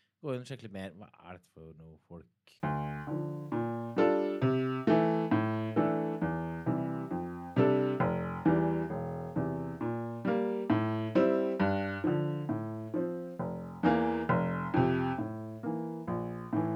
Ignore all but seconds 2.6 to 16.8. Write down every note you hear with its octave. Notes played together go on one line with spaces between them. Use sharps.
D2
D3 F3
A#2
G3 D4 F4 A4
C3
E3 A3
A2
E3 A3 D4 A4
E2
C3 E3 G3
F2
C3 G3 D4 A4
F1
E2 E3 G3
E1
E2 C3
A#2
G3 A#3
A2
G3 C4 E4
G2
D3 F3
A2
F3 C4
F1
E2 E3 A#3
F1
F2 C3
A2
E3 A#3
A#1
A2 E3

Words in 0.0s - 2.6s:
Gå inn og sjekke litt mer. Hva er dette for noe folk?